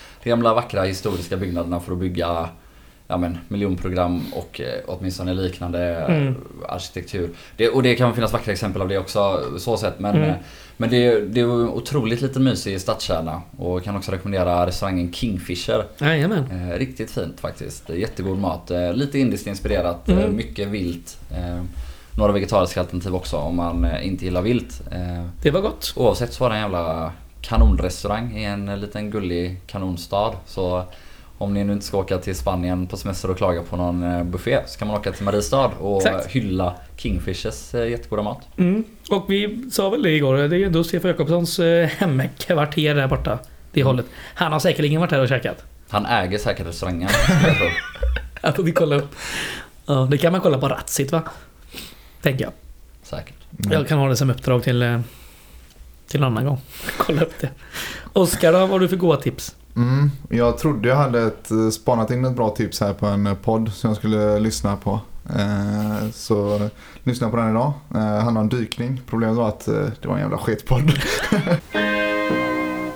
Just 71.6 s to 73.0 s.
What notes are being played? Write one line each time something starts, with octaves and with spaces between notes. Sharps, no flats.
G#3 D#4 C5 G6 A6
B1